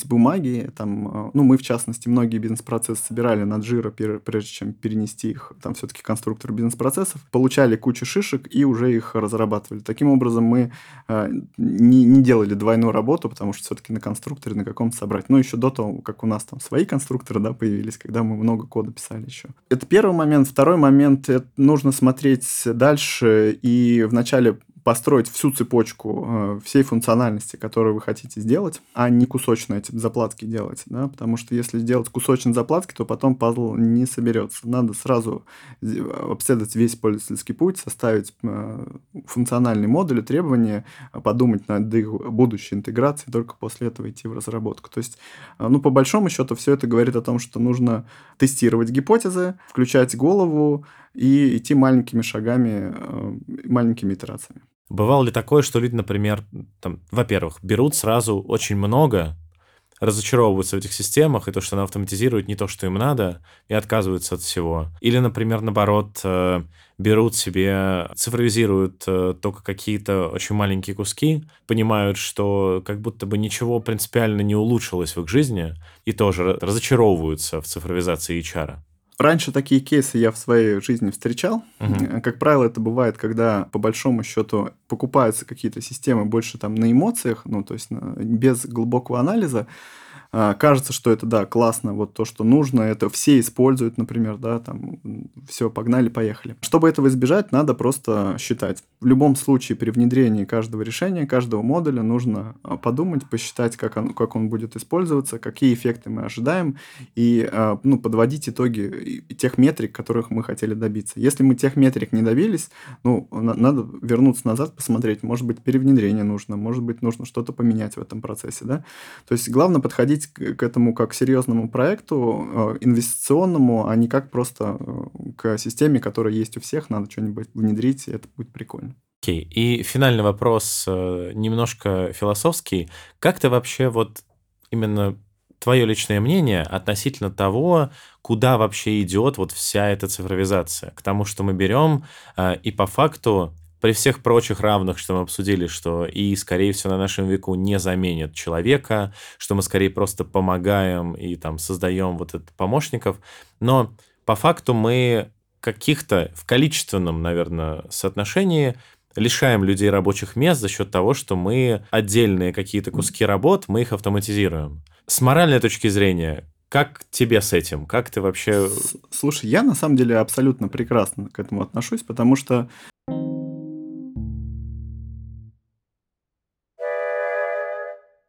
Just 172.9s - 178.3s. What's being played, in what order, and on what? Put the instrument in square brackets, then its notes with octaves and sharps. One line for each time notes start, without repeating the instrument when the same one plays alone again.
[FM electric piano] D#3 F3 D#4 [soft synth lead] C4
[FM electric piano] C#2 [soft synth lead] A2
[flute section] G#4 B4 D5 E5